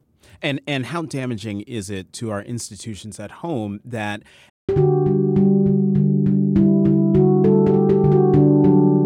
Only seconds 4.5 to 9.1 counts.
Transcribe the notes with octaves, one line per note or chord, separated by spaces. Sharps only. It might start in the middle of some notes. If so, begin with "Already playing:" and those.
G4
D3 F#4
G3
G3
D3
D3
G3
G3 E4
D3 E4
D3 F#4
G3 A4
G4
G3
G4
D3
F#4
D3 D4
F#3 G4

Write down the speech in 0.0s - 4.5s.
And and how damaging is it to our institutions at home that